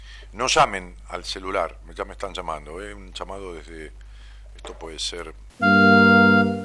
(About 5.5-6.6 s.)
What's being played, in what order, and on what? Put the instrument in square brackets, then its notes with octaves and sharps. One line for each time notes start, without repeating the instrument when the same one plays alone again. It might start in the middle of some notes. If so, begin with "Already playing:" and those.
[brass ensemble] G2 A#3 [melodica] F5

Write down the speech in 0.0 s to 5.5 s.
no llamen al celular, ya me están llamando, ¿eh? un llamado desde, esto puede ser